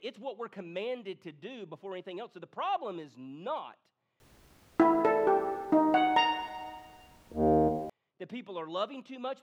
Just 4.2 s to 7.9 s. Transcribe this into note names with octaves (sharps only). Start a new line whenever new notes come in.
E4
A4
G4
D#4
F#5
A#5
D#2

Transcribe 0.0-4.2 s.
It, it's what we're commanded to do before anything else. So the problem is not